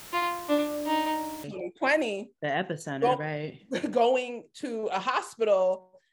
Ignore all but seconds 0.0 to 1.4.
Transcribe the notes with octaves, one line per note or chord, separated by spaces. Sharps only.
F4
D4
D#4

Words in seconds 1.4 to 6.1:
2020, the epicenter, go, right? Going to a hospital